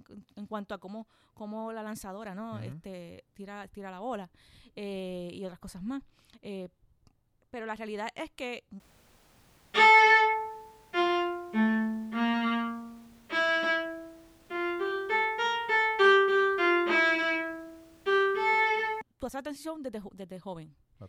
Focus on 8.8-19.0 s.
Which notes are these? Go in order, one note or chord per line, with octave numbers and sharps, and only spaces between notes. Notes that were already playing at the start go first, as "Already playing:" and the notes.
A4
F4
A3
A#3
E4
F4
G4
A4
A#4
A4
G4
G4
F4
E4
G4
A4